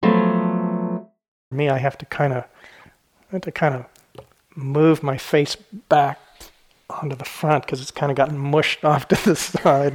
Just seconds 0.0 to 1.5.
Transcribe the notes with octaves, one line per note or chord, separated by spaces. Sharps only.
F3 F#3 A3 B3